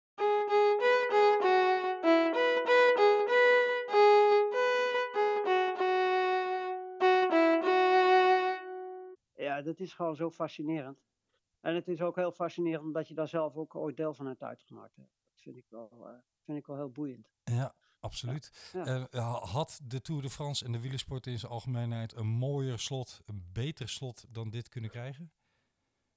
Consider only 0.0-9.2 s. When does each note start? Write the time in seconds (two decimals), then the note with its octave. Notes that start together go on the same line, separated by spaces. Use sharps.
0.19 G#4
0.50 G#4
0.81 B4
1.12 G#4
1.43 F#4
2.04 E4
2.36 B4
2.67 B4
2.98 G#4
3.29 B4
3.91 G#4
4.54 B4
5.15 G#4
5.47 F#4
5.77 F#4
7.01 F#4
7.32 E4
7.63 F#4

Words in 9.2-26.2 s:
ja, dat is gewoon zo fascinerend. En het is ook heel fascinerend omdat je daar zelf ook ooit deel van hebt uitgemaakt. Dat vind ik wel, uh, vind ik wel heel boeiend. Ja, absoluut. Ja. Uh, had de Tour de France en de wielersport in zijn algemeenheid een mooier slot, een beter slot dan dit kunnen krijgen?